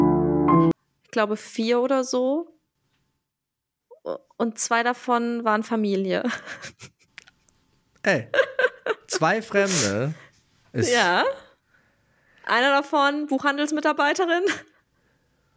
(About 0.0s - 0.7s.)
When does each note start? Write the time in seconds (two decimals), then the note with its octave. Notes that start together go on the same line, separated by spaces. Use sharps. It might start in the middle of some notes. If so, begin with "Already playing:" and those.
Already playing: D2 D3 F3 B5
0.48 E3 C6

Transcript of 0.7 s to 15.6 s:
Ich glaube vier oder so. Und zwei davon waren Familie. Ey, zwei Fremde. Ist ja. Einer davon Buchhandelsmitarbeiterin.